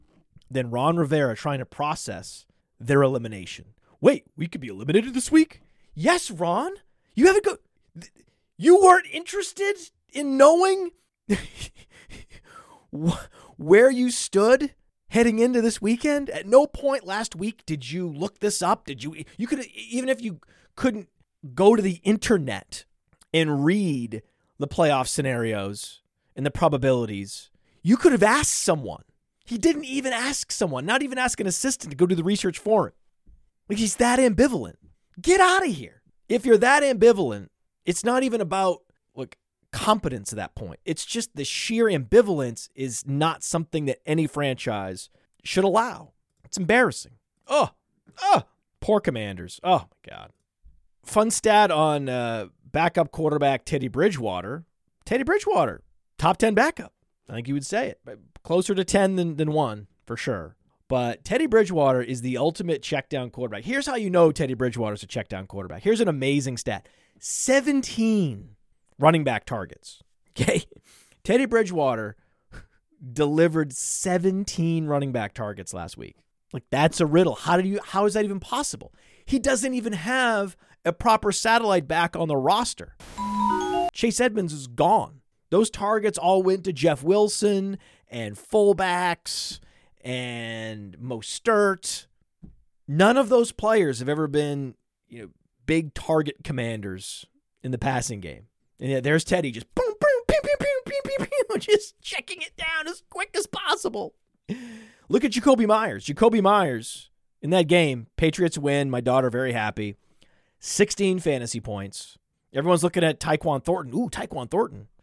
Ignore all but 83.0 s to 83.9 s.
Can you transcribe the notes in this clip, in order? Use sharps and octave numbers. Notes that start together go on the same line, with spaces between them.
G#3 B5
B5
A#5
D#4 F#4
G#5
F5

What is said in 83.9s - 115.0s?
Chase Edmonds is gone. Those targets all went to Jeff Wilson and fullbacks and Mostert. None of those players have ever been, you know, big target commanders in the passing game. And yeah, there's Teddy just boom, boom, pew, pew, pew, pew, pew, pew, just checking it down as quick as possible. Look at Jakobi Meyers. Jakobi Meyers in that game, Patriots win. My daughter very happy. 16 fantasy points. Everyone's looking at Tyquan Thornton. Ooh, Tyquan Thornton.